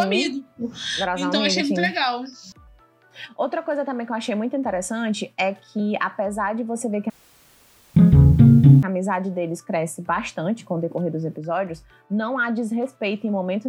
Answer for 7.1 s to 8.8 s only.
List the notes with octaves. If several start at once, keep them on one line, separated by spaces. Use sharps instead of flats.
F3 G#3
F#1 D#2 C#3 E3
A2 C#3 A#3
C#3 C4 D4